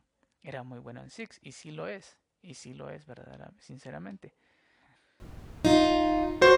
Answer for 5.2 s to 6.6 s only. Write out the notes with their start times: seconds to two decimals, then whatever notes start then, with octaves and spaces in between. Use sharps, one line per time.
5.65 D#4 F4
6.41 F#4 C5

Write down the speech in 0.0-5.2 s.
era muy bueno en Six y sí lo es, y sí lo es verdaderamente, sinceramente.